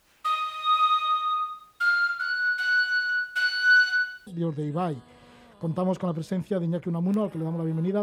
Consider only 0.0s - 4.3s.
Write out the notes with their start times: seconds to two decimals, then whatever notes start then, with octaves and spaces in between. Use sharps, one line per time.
0.25 D#6
1.80 F6
2.20 F#6
2.58 F#6
3.36 F#6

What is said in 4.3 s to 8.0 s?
de Ordeibay. Contamos con la presencia de Iñaki Unamuno, al que le damos la bienvenida.